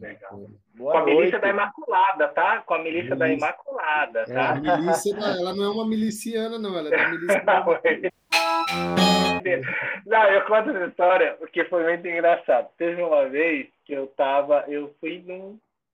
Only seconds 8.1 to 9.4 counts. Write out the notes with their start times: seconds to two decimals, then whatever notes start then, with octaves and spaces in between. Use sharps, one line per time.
8.33 E4 G#5 E6
8.67 F2 G5
8.97 F#3 D#5 G#5 D6